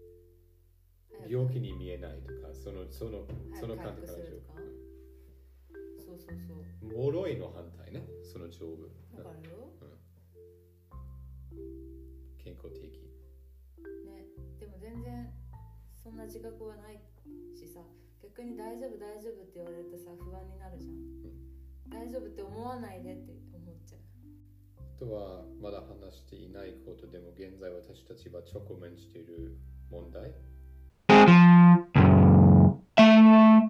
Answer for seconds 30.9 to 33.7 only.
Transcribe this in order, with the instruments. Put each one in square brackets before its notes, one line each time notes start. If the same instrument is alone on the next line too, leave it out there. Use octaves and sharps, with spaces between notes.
[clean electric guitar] G#3 C4 G#4
F3
C#2 F#2
A3 E5